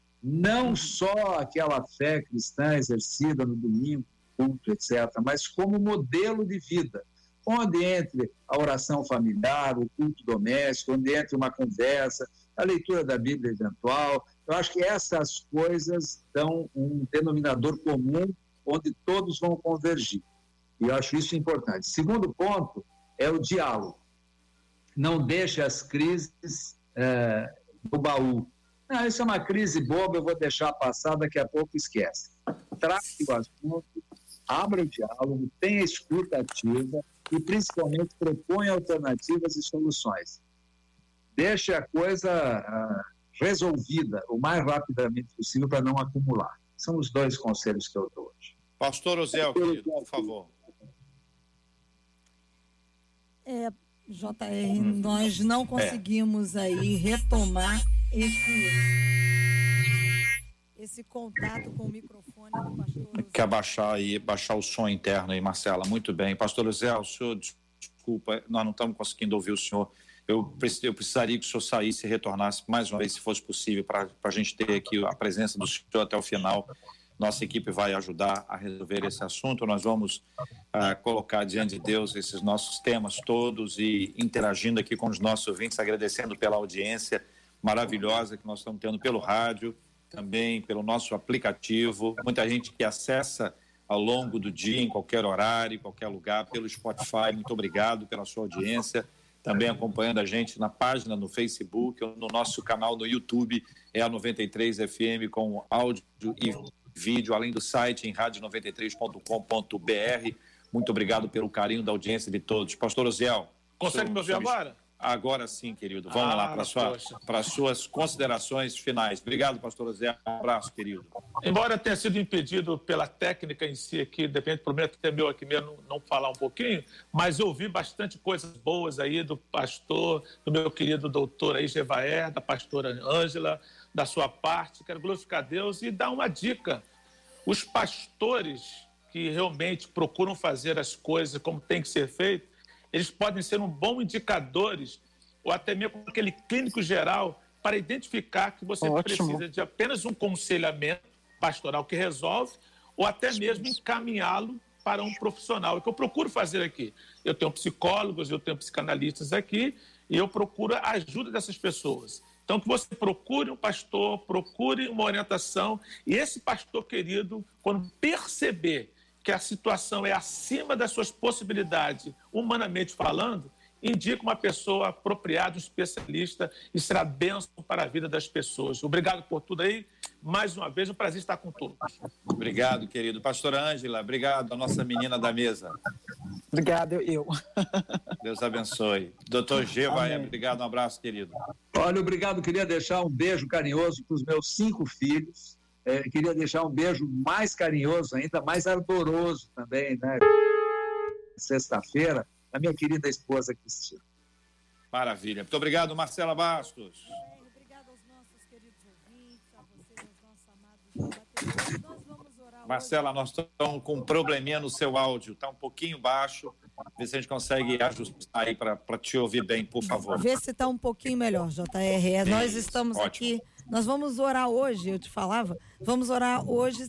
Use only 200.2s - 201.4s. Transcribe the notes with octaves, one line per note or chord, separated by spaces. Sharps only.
G#4 A4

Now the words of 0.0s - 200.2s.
Não só aquela fé cristã exercida no domingo, culto, etc., mas como modelo de vida, onde entre a oração familiar, o culto doméstico, onde entre uma conversa, a leitura da Bíblia eventual. Eu acho que essas coisas dão um denominador comum onde todos vão convergir. E eu acho isso importante. Segundo ponto é o diálogo não deixe as crises é, no baú. Não, isso é uma crise boba, eu vou deixar passar, daqui a pouco esquece. Trate o assunto, abra o diálogo, tenha escuta ativa e, principalmente, proponha alternativas e soluções. Deixe a coisa uh, resolvida o mais rapidamente possível para não acumular. São os dois conselhos que eu dou hoje. Pastor Ozel, por favor. É, JR, nós não conseguimos é. aí retomar esse, esse contato com o microfone do pastor. Quer baixar aí, baixar o som interno aí, Marcela? Muito bem. Pastor Zé, o senhor, desculpa, nós não estamos conseguindo ouvir o senhor. Eu, eu precisaria que o senhor saísse e retornasse mais uma vez, se fosse possível, para a gente ter aqui a presença do senhor até o final nossa equipe vai ajudar a resolver esse assunto. Nós vamos uh, colocar diante de Deus esses nossos temas todos e interagindo aqui com os nossos ouvintes, agradecendo pela audiência maravilhosa que nós estamos tendo pelo rádio, também pelo nosso aplicativo. Muita gente que acessa ao longo do dia, em qualquer horário, em qualquer lugar, pelo Spotify. Muito obrigado pela sua audiência. Também acompanhando a gente na página no Facebook, no nosso canal no YouTube, é a 93 FM com áudio e vídeo, além do site em rádio93.com.br. Muito obrigado pelo carinho da audiência de todos. Pastor Oziel. Consegue me ouvir agora? Agora sim, querido. Vamos ah, lá para sua, as suas considerações finais. Obrigado, pastor Zé. Um abraço, querido. Embora tenha sido impedido pela técnica em si aqui, depende problema até meu aqui mesmo não, não falar um pouquinho, mas eu ouvi bastante coisas boas aí do pastor, do meu querido doutor aí, Gevaer, da pastora Ângela, da sua parte. Quero glorificar a Deus e dar uma dica. Os pastores que realmente procuram fazer as coisas como tem que ser feito, eles podem ser um bom indicadores, ou até mesmo aquele clínico geral, para identificar que você Ótimo. precisa de apenas um conselhamento pastoral que resolve, ou até mesmo encaminhá-lo para um profissional. É o que eu procuro fazer aqui. Eu tenho psicólogos, eu tenho psicanalistas aqui, e eu procuro a ajuda dessas pessoas. Então, que você procure um pastor, procure uma orientação, e esse pastor querido, quando perceber que a situação é acima das suas possibilidades, humanamente falando, indica uma pessoa apropriada, um especialista, e será bênção para a vida das pessoas. Obrigado por tudo aí. Mais uma vez, um prazer estar com todos. Obrigado, querido. Pastora Ângela, obrigado, a nossa menina da mesa. Obrigado, eu. Deus abençoe. Doutor G, vai, obrigado, um abraço, querido. Olha, obrigado. Queria deixar um beijo carinhoso para os meus cinco filhos é, queria deixar um beijo mais carinhoso, ainda mais ardoroso também, né?